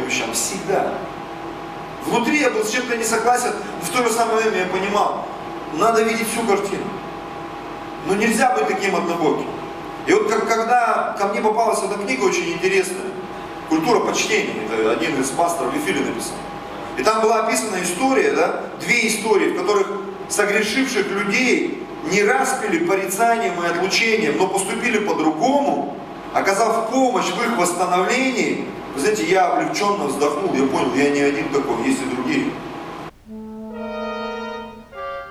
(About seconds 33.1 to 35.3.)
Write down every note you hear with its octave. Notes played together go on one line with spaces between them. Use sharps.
A3
B3 A#4 D#5
G4 C#5 F5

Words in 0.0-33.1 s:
вещам, всегда. Внутри я был с чем-то не согласен, но в то же самое время я понимал, надо видеть всю картину. Но нельзя быть таким однобоким. И вот как, когда ко мне попалась эта книга очень интересная, «Культура почтения», это один из пасторов Лефили написал. И там была описана история, да, две истории, в которых согрешивших людей не распили порицанием и отлучением, но поступили по-другому, оказав помощь в их восстановлении, вы знаете, я облегченно вздохнул, я понял, я не один такой, есть и другие,